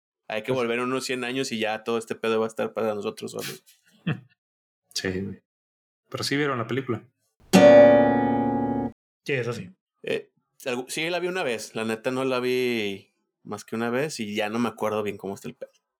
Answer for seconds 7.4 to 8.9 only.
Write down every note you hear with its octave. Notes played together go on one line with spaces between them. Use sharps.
D2 A#2 B3 C#4 D5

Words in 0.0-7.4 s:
Hay que pues volver unos 100 años y ya todo este pedo va a estar para nosotros solos. sí, güey. Pero sí vieron la película.